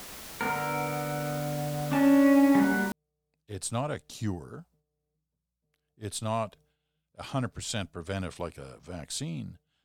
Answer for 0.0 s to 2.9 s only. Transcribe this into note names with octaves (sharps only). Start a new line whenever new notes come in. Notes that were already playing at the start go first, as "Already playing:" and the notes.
D3 B3 A#4
C#4 D4 A5
G3 A#3 F#4